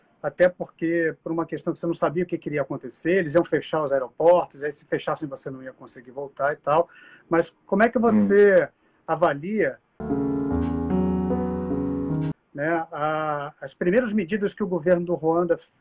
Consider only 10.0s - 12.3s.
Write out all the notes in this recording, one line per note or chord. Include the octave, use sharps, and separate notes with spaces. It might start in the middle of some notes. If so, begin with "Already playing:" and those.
Already playing: D#2 F#3 A3
C#3
E2
F#3
B3
C#3
D#3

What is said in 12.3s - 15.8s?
né, a, as primeiras medidas que o governo do Ruanda